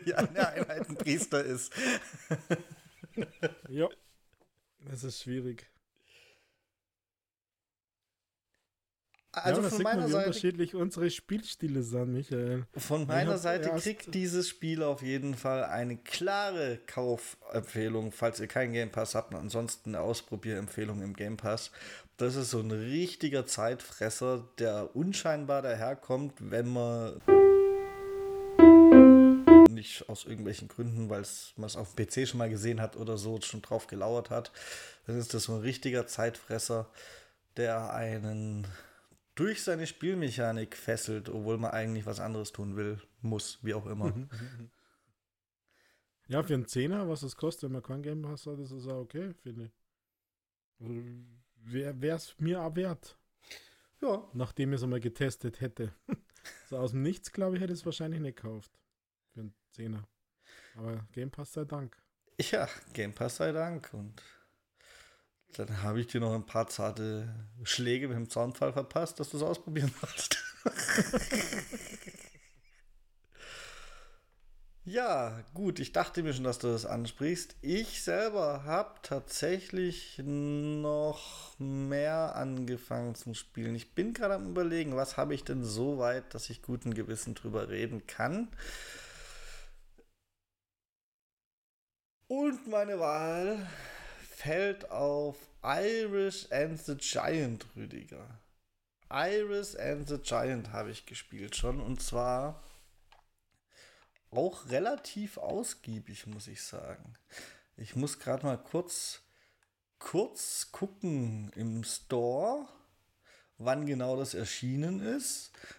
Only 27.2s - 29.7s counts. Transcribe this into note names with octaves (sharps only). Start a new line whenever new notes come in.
G4
E4
C4
E4